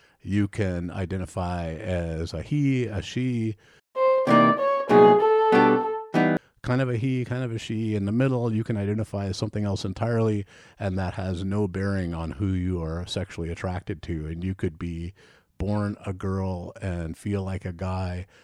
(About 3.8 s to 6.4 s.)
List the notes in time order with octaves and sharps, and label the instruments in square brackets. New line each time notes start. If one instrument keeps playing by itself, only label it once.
[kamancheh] C5
[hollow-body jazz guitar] C3 E3 G3 A#3 D#4 [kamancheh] D5
[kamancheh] C#5
[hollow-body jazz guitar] C2 A#2 F#3 B3 D#4 [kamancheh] G#4
[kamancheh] A4
[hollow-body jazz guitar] B2 G3 B3 D4 G4
E3 G3 B3 D#4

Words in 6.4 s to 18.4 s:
kind of a he, kind of a she. In the middle, you can identify as something else entirely, and that has no bearing on who you are sexually attracted to. And you could be born a girl and feel like a guy